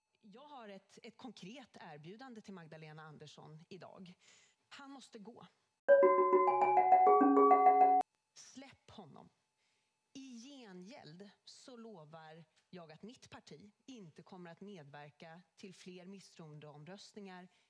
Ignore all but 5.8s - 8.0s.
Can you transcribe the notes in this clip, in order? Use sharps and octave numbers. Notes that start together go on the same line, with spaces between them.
C#5
F#4
F#4
F#4
G#5
G#5
F#5
F#5
G#4
C#4
G#4
F#5
F#5
F#5